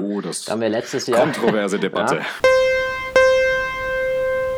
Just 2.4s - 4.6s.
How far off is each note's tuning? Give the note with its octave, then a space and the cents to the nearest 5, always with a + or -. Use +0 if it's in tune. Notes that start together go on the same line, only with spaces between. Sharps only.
C5 -15
C5 -10